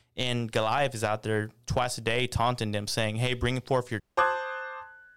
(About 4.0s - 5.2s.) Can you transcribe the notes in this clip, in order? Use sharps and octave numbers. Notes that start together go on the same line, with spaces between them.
C5 A5 D6 D#6 F#6 G#6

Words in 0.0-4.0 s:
And Goliath is out there twice a day taunting them, saying, "Hey, bring forth your